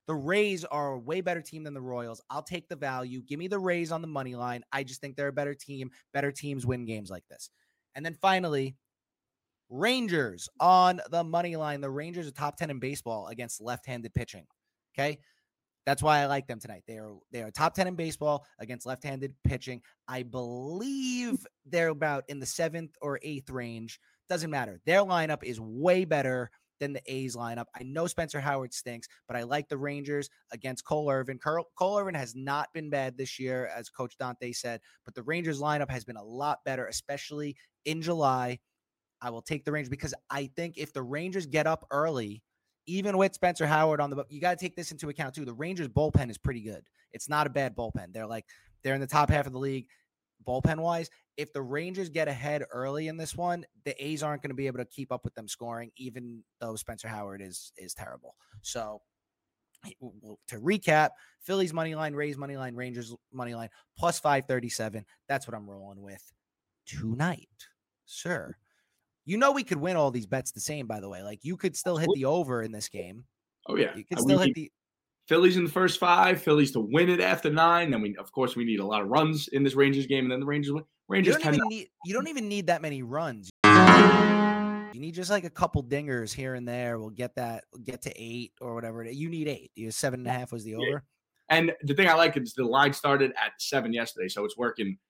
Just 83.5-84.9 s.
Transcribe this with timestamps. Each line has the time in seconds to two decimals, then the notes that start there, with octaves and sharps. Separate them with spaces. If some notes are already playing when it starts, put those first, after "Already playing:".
83.64 G#2
83.75 F#3
83.87 F2
83.99 G#3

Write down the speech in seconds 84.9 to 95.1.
You need just like a couple dingers here and there. We'll get that, we'll get to eight or whatever. You need eight. You seven and a half was the over. And the thing I like is the line started at seven yesterday, so it's working